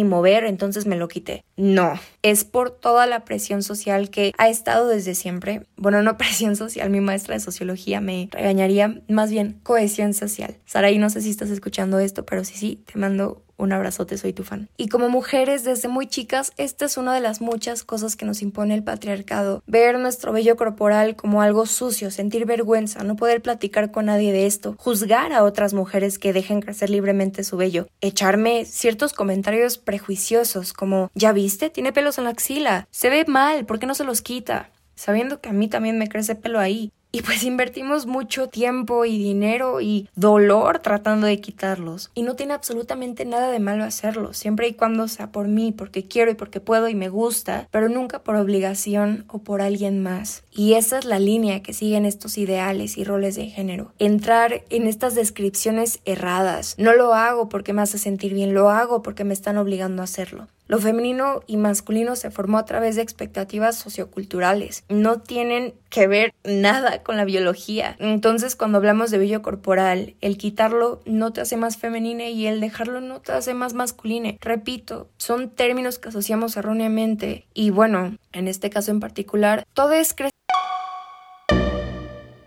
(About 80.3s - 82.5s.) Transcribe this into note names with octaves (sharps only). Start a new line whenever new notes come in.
F#5 C#6
B1 D5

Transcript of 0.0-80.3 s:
mover, entonces me lo quité. No, es por toda la presión social que ha estado desde siempre. Bueno, no presión social, mi maestra de sociología me regañaría, más bien cohesión social. Saraí, no sé si estás escuchando esto, pero sí, sí, te mando un abrazote, soy tu fan. Y como mujeres desde muy chicas, esta es una de las muchas cosas que nos impone el patriarcado. Ver nuestro vello corporal como algo sucio, sentir vergüenza, no poder platicar con nadie de esto, juzgar a otras mujeres que dejen crecer libremente su vello, echarme ciertos comentarios prejuiciosos como, ya viste, tiene pelos en la axila, se ve mal, ¿por qué no se los quita? sabiendo que a mí también me crece pelo ahí. Y pues invertimos mucho tiempo y dinero y dolor tratando de quitarlos. Y no tiene absolutamente nada de malo hacerlo, siempre y cuando sea por mí, porque quiero y porque puedo y me gusta, pero nunca por obligación o por alguien más. Y esa es la línea que siguen estos ideales y roles de género. Entrar en estas descripciones erradas. No lo hago porque me hace sentir bien, lo hago porque me están obligando a hacerlo. Lo femenino y masculino se formó a través de expectativas socioculturales. No tienen que ver nada con la biología. Entonces, cuando hablamos de vello corporal, el quitarlo no te hace más femenina y el dejarlo no te hace más masculine. Repito, son términos que asociamos erróneamente y bueno, en este caso en particular, todos